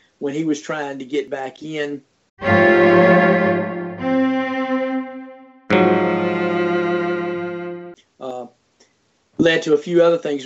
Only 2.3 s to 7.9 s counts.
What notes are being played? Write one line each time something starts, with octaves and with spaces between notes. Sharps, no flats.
G#2 F3 A3 F4 G4 C#5
C4
G#2 F3 F#3